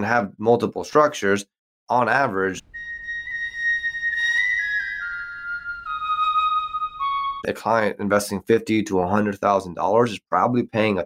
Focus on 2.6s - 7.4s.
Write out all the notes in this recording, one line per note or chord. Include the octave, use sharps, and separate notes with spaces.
A#6
A#6
B6
A#6
A6
A#6
B6
G#6
G6
F6
D#6
C#6